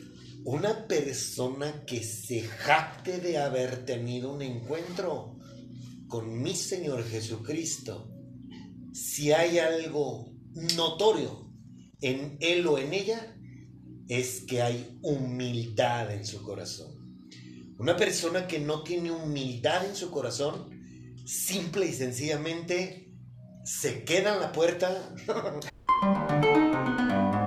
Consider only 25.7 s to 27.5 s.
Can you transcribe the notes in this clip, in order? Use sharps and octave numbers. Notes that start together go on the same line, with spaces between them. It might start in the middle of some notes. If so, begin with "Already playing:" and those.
C6
G3
D#2
D3
A4
D#4
C3
B3
B3
G2
G#2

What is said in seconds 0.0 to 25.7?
Una persona que se jacte de haber tenido un encuentro con mi Señor Jesucristo, si hay algo notorio en él o en ella, es que hay humildad en su corazón. Una persona que no tiene humildad en su corazón, simple y sencillamente se queda en la puerta,